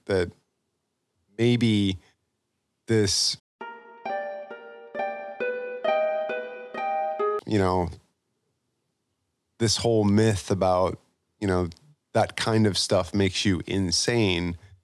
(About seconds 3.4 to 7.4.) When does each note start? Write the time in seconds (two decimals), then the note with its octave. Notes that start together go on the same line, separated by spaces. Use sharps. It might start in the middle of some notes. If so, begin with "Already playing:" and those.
3.61 A#4
4.05 D5 G5
4.50 A#4
4.95 D5 G5
5.40 B4
5.84 D#5 G5
6.29 B4
6.74 D#5 G5
7.19 G#4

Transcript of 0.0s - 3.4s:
that maybe this,